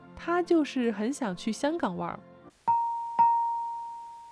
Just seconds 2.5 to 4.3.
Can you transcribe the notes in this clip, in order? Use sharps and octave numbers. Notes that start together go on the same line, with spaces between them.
A#5
A#5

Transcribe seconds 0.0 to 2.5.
她就是很想去香港玩，